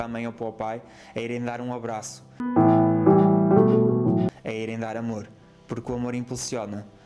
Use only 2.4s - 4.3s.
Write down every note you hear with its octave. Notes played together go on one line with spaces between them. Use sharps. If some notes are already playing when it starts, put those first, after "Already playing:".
Already playing: B3
A2 E3
A2 E3 G3
G3
B2 A3
A3
A3
A2 E3 F#3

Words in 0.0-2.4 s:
a mãe ou para o pai a irem dar um abraço,